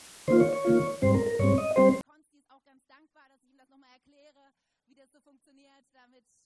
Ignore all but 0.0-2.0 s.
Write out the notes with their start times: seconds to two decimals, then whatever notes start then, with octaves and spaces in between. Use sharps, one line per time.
0.28 D#3 A#3 F4 C5
0.40 C#5
0.53 C#5
0.65 D#3 A#3 F4
1.02 G#2 G3 C4 C5
1.14 A#4
1.26 A#4
1.39 G#2 G3 C4 C#5
1.58 D#5
1.76 G3 C4 C5